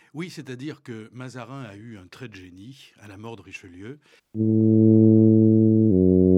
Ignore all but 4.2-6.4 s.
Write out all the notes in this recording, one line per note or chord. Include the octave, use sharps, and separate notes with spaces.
A2
F#2